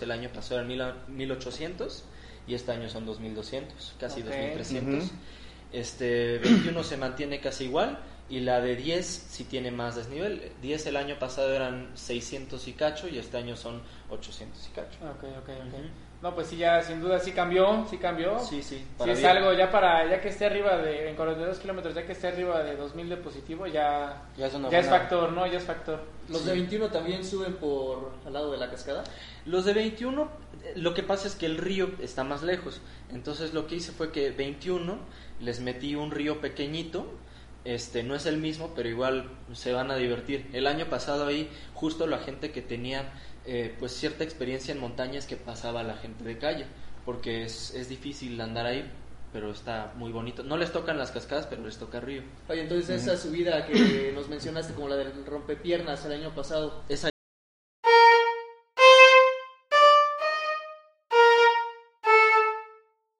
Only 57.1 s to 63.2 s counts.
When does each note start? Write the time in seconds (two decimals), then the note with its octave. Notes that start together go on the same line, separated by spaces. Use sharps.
57.86 A#4
58.79 C5
59.72 D5
60.19 D#5
61.13 A#4
62.06 A4